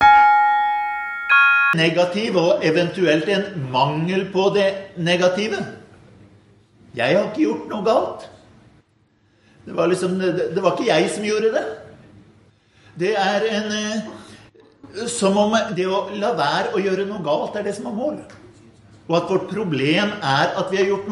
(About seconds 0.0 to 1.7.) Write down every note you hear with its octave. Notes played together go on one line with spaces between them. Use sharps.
G#5 F6 A#6 C#7
C#6 F6 G#6 D#7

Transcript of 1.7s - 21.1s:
negative og eventuelt en mangel på det negative. Jeg har ikke gjort noe galt. Det var liksom Det var ikke jeg som gjorde det. Det er en eh, som om det å la være å gjøre noe galt er det som er målet. Og at vårt problem er at vi har gjort